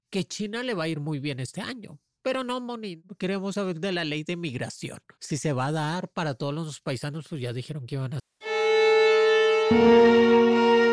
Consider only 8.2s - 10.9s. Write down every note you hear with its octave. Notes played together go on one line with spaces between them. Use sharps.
G#3 A4
A#3 F#4 A#4
A#4